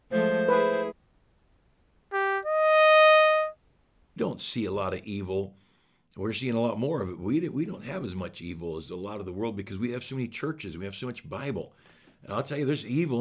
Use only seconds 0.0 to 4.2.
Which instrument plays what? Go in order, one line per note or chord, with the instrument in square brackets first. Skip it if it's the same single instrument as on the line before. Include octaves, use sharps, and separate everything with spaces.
[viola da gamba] F3 G#3 A3 [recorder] C5
[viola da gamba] E4 G#4 [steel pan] B4
[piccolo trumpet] G4
D#5